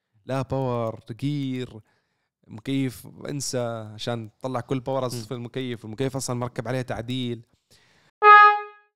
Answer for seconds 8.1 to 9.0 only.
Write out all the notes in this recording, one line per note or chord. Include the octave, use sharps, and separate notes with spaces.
G#4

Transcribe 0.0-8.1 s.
لا power gear مكيف انسى عشان تطلع كل power في المكيف. المكيف أصلا مركب عليه تعديل.